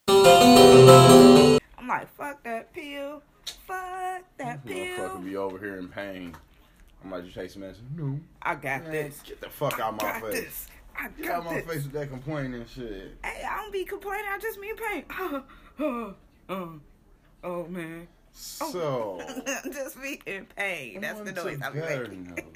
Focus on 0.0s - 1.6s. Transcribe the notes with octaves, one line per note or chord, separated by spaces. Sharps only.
G3
F3 F4
B3
E2 G4
C3
F3 E4
E2
G4
E2
D3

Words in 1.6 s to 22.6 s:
I'm like, fuck that pill. Fuck that Motherfucker pill. be over here in pain. I'm like, you take some medicine? No. I got Man, this. Get the fuck out my got face. this. I got my face with that complaining shit. Hey, I don't be complaining. I just be in pain. oh, oh, oh oh man. So, just be in pain. That's the noise I'm making.